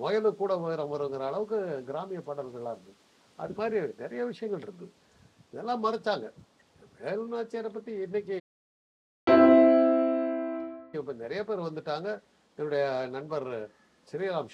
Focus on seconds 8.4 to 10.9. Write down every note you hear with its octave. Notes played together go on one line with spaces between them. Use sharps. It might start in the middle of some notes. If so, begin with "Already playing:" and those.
C4 E4